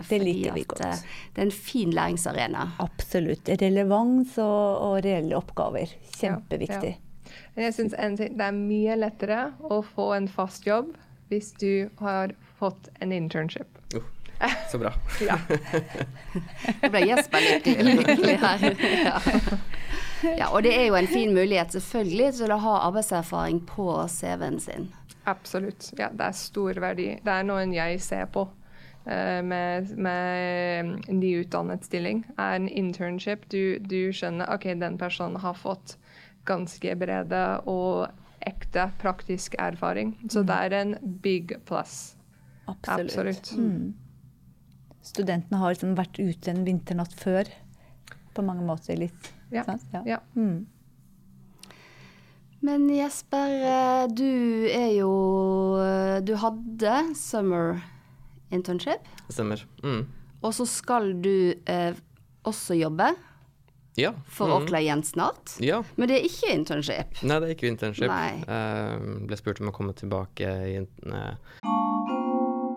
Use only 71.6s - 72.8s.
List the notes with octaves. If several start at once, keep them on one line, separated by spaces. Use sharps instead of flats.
G#3 A#3 D4 F5 A5 C#6
A#3 B3 C#4 F4 C5 G5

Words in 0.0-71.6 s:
Det liker vi godt. Eh, det er en fin læringsarena. Absolutt. Relevans og, og reelle oppgaver. Kjempeviktig. Ja, ja. Jeg syns det er mye lettere å få en fast jobb hvis du har fått en internship. Uh, så bra. ja. Jeg ble Jesper lykkelig her. ja. ja. Og det er jo en fin mulighet selvfølgelig til å ha arbeidserfaring på CV-en sin. Absolutt. Ja, det er stor verdi. Det er noen jeg ser på. Uh, med, med nyutdannet stilling, er en internship. Du, du skjønner ok, den personen har fått ganske brede og ekte praktisk erfaring. Så mm. det er en big plus. Absolutt. Absolutt. Mm. Studentene har liksom vært ute en vinternatt før på mange måter litt. Ja. ja. ja. Mm. Men Jesper, eh, du er jo eh, Du hadde summer internship. Stemmer. Mm. Og så skal du eh, også jobbe ja. For mm. Orkla igjen snart. Ja. Men det er ikke internship? Nei, det er ikke internship. Uh, ble spurt om å komme tilbake i en uh,